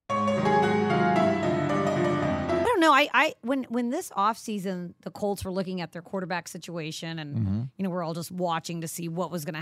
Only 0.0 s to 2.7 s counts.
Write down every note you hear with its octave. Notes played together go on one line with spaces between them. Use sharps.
G#2 C#5 C#6
C#5 C#6
D#3 F#3
G#4 G#5
G#2 F#4 F#5
D#3 F#3 F4 F5
G2 E4 E5
D3 F3 D#5
G2 D5
D#5
D3 F3
D5
F2 D#5
F3 E4 E5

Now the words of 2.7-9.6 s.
don't know. I, I when when this offseason, the Colts were looking at their quarterback situation and mm-hmm. you know, we're all just watching to see what was gonna